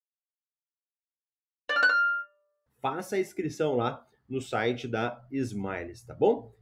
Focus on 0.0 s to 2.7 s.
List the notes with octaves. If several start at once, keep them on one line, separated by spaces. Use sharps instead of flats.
D5
F6
F#6
F6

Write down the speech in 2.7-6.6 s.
faça a inscrição lá no site da Smiles, tá bom?